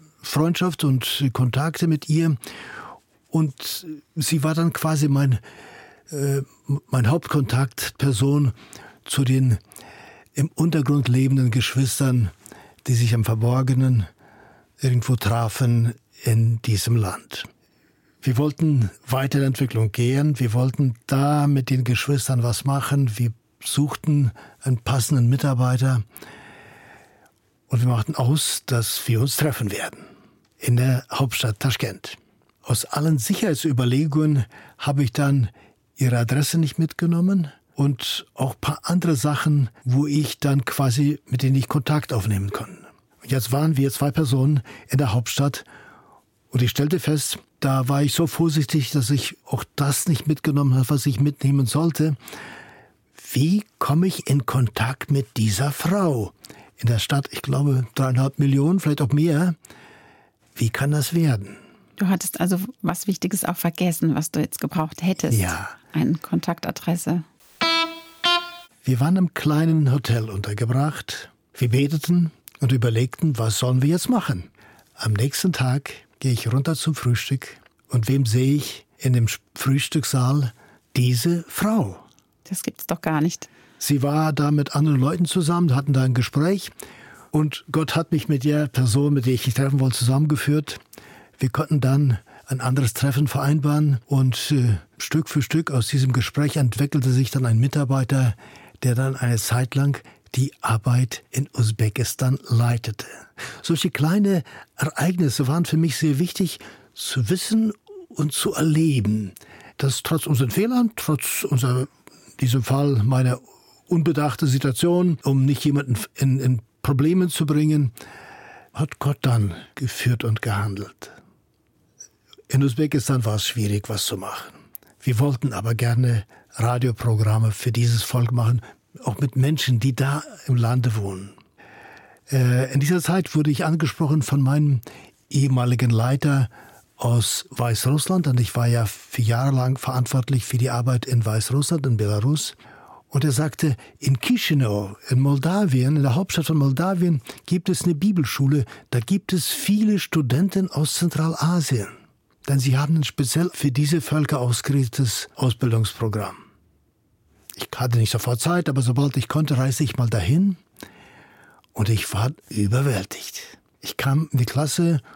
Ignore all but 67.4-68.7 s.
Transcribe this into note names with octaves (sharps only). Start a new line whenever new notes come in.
E4
F4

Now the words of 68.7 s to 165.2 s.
Wir waren im kleinen Hotel untergebracht. Wir beteten und überlegten, was sollen wir jetzt machen. Am nächsten Tag gehe ich runter zum Frühstück und wem sehe ich in dem Frühstückssaal? Diese Frau. Das gibt's doch gar nicht. Sie war da mit anderen Leuten zusammen, hatten da ein Gespräch und Gott hat mich mit der Person, mit der ich mich treffen wollte, zusammengeführt. Wir konnten dann ein anderes Treffen vereinbaren und äh, Stück für Stück aus diesem Gespräch entwickelte sich dann ein Mitarbeiter, der dann eine Zeit lang die Arbeit in Usbekistan leitete. Solche kleine Ereignisse waren für mich sehr wichtig zu wissen und zu erleben, dass trotz unseren Fehlern, trotz unserer, diesem Fall meiner unbedachte Situation, um nicht jemanden in, in Probleme zu bringen, hat Gott dann geführt und gehandelt. In Usbekistan war es schwierig, was zu machen. Wir wollten aber gerne Radioprogramme für dieses Volk machen, auch mit Menschen, die da im Lande wohnen. Äh, in dieser Zeit wurde ich angesprochen von meinem ehemaligen Leiter aus Weißrussland und ich war ja vier Jahre lang verantwortlich für die Arbeit in Weißrussland, in Belarus. Und er sagte, in Chisinau, in Moldawien, in der Hauptstadt von Moldawien, gibt es eine Bibelschule. Da gibt es viele Studenten aus Zentralasien denn sie haben ein speziell für diese Völker ausgerichtetes Ausbildungsprogramm. Ich hatte nicht sofort Zeit, aber sobald ich konnte, reiste ich mal dahin und ich war überwältigt. Ich kam in die Klasse,